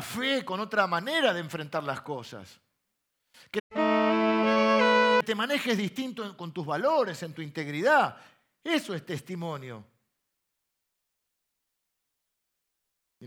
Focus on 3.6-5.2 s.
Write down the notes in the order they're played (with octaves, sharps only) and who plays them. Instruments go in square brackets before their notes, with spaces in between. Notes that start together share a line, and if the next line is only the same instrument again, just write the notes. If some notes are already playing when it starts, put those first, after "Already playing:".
[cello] A3 [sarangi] D#4
[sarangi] E4
C#5
B4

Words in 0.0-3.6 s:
fe, con otra manera de enfrentar las cosas. Que